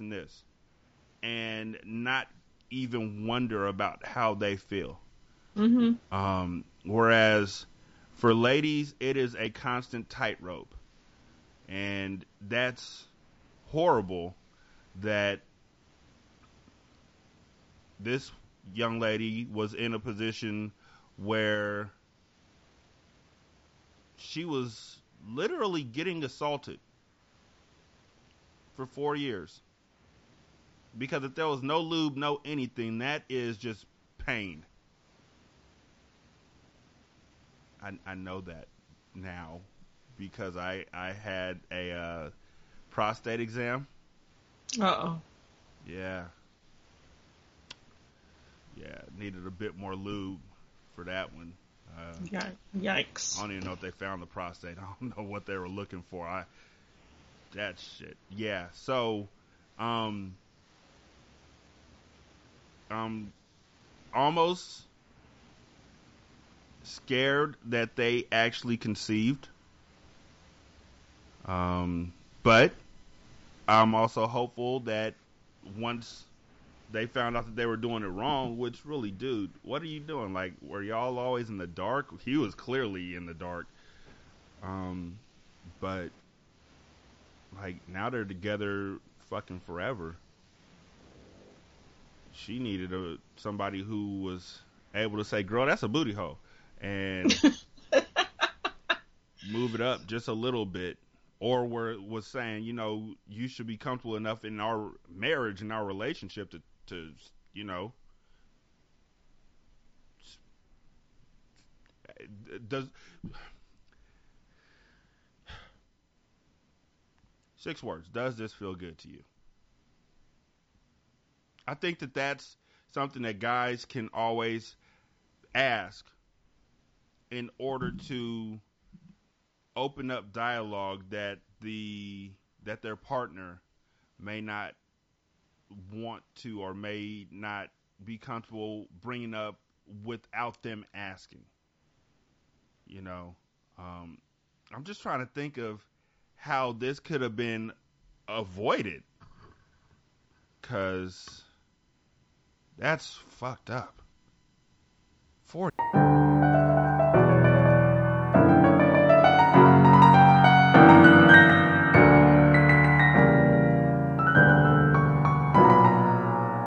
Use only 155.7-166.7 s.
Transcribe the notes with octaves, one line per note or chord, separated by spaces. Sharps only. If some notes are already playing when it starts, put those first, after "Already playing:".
A#5
D2 D3 G3 G5
F#5
E5
E5
F#5
G5
E5
E2 B2 F#3 D5
C#5
D5
C#5
D5
F#1 F#2 D3 A#3 E4 E5
G5
C#5
D5
D5
E5
F#5
A#5
F#2 C#3 F#3 A#3 B5
A#5
B5
A#5
G5
F#5
G1 F#2 E3 A#3 D4 G5
A#5
F#6
G6
A#6
A#6
D2 D3 F#3 A#3 D4 C#7
B6
B6
B6
A#6
E2 C#3 G3 A#3 C#4
E6
F#6
E1 D2 D3 G3 A#3 G6
F#6
E6
C#6
C#6
B1 A#2 F#3 B3 B5
A#5
B5
A#5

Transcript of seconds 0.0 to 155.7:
and this. And not even wonder about how they feel. Mm-hmm. Um, whereas for ladies, it is a constant tightrope. And that's horrible that this young lady was in a position where she was literally getting assaulted for four years. Because if there was no lube, no anything, that is just pain. I, I know that now because I I had a uh, prostate exam. Uh oh. Yeah. Yeah, needed a bit more lube for that one. Uh, Yikes! I don't even know if they found the prostate. I don't know what they were looking for. I that shit. Yeah. So, um, um, almost scared that they actually conceived. Um, but I'm also hopeful that once they found out that they were doing it wrong, which really, dude, what are you doing? Like, were y'all always in the dark? He was clearly in the dark. Um, but like now they're together fucking forever. She needed a somebody who was able to say, "Girl, that's a booty hole." and move it up just a little bit or where was saying, you know, you should be comfortable enough in our marriage and our relationship to, to you know, does six words. Does this feel good to you? I think that that's something that guys can always ask in order to open up dialogue that the that their partner may not want to or may not be comfortable bringing up without them asking. You know, um, I'm just trying to think of how this could have been avoided because that's fucked up. Four